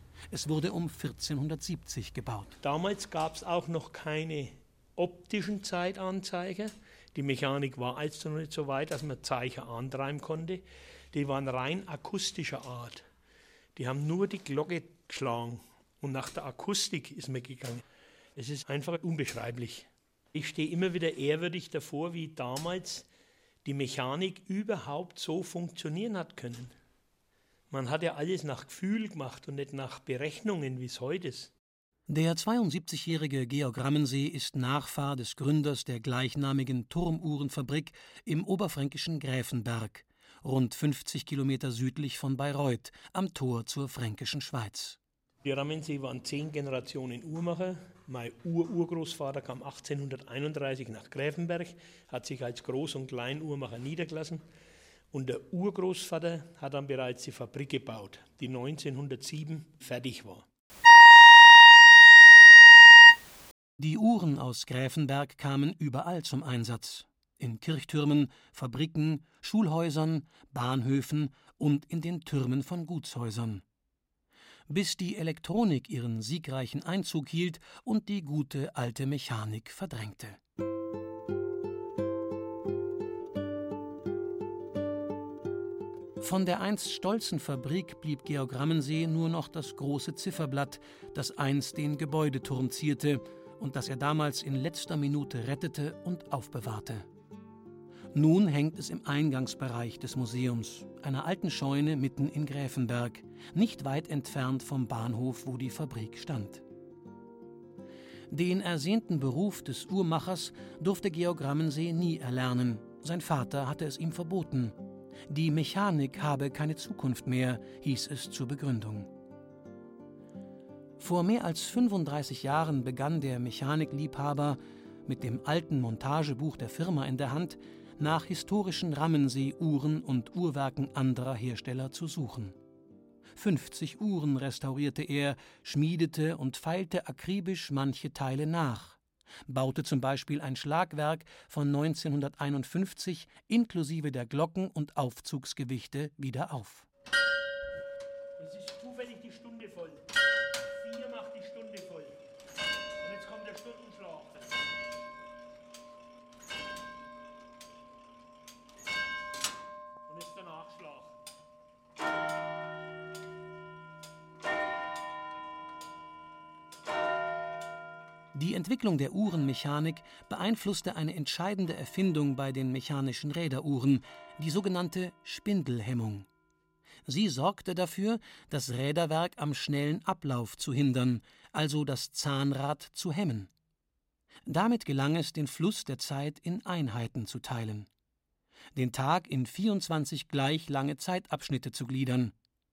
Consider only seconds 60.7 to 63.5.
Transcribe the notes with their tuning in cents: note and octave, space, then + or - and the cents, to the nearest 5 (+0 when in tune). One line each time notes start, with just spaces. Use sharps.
A#5 +10